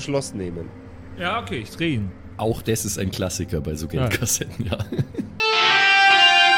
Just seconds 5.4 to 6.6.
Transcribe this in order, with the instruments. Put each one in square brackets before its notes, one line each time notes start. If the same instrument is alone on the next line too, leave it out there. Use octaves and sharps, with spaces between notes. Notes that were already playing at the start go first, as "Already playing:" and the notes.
Already playing: [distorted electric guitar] A4
F4
F#4
[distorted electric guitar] G4 [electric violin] G5
[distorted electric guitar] F4